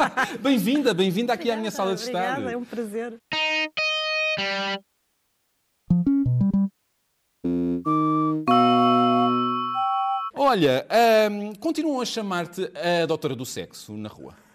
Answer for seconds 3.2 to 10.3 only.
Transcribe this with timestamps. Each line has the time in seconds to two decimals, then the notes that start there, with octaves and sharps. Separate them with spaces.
3.33 D#4
3.78 D#5
4.38 G3
5.90 F3
6.06 C#4
6.26 B2
6.41 G3
6.53 G3
7.44 F2
7.86 D#3 D6
8.48 B2 F5 C#6 E6
9.75 G5